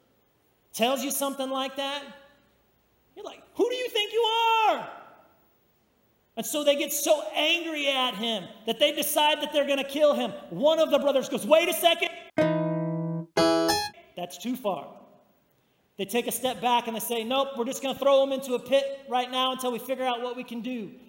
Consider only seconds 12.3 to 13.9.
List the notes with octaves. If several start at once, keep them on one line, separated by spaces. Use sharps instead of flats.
E3 D#4
E3 G#4
G#5 A5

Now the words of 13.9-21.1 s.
that's too far. They take a step back and they say, Nope, we're just going to throw him into a pit right now until we figure out what we can do.